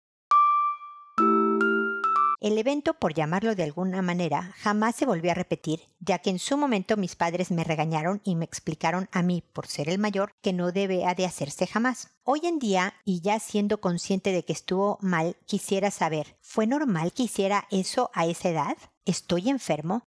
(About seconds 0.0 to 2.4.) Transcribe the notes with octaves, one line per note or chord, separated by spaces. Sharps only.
D6
A3 E4 G4 E6
F6
E6
D6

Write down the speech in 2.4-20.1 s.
El evento, por llamarlo de alguna manera, jamás se volvió a repetir, ya que en su momento mis padres me regañaron y me explicaron a mí, por ser el mayor, que no debe de hacerse jamás. Hoy en día, y ya siendo consciente de que estuvo mal, quisiera saber, ¿fue normal que hiciera eso a esa edad? ¿Estoy enfermo?